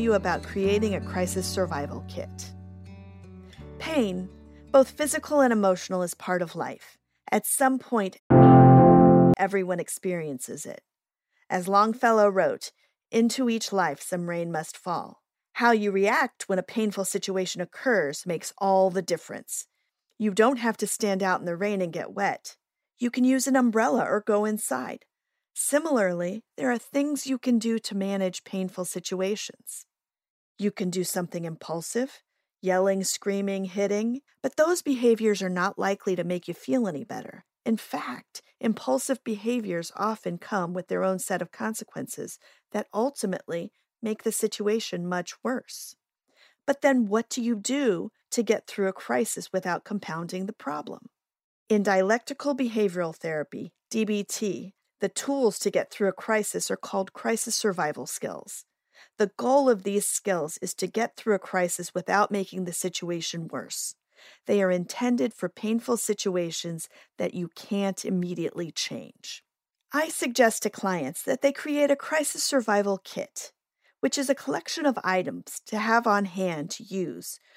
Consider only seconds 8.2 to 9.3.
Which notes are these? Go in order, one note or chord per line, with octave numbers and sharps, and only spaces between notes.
C3 F3 A3 C4
C3 F3 A3 C4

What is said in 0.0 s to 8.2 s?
you about creating a crisis survival kit. Pain, both physical and emotional, is part of life. At some point,